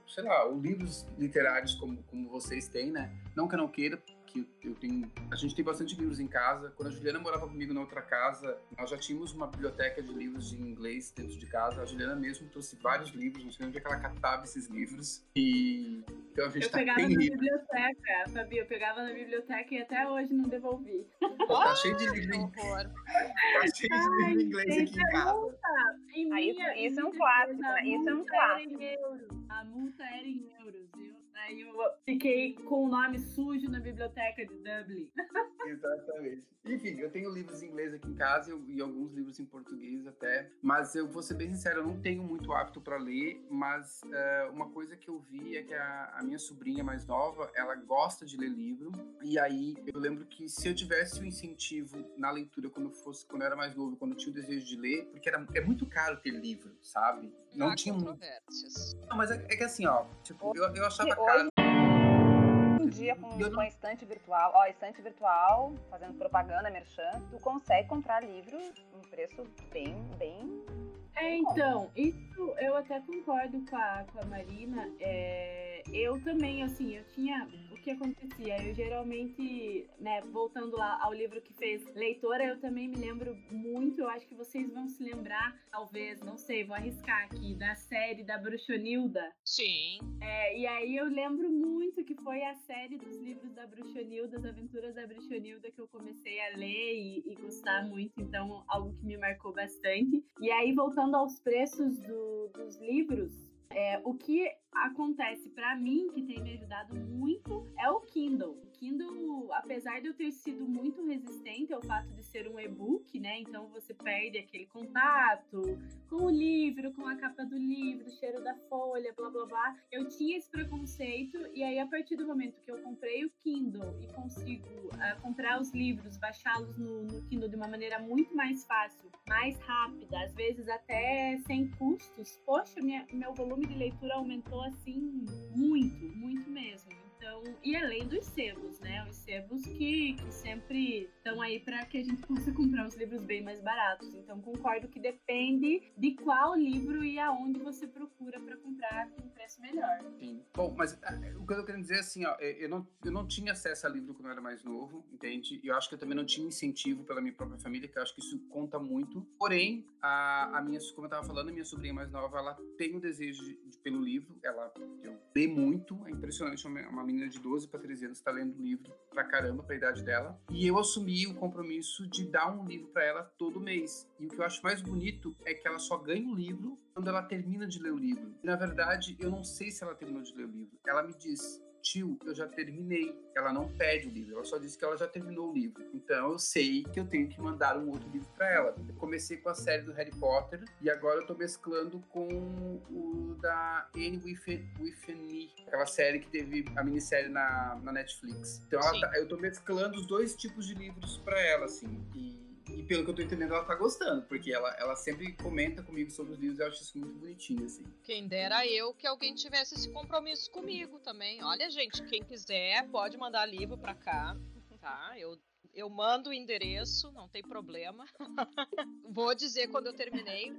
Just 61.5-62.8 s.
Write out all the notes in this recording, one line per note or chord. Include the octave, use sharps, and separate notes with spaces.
D#3 G3 A#3 D4 F#4
D3 F#3
C3
A#2 D3
C3
G2 A#2
A#2
A2
G2
A2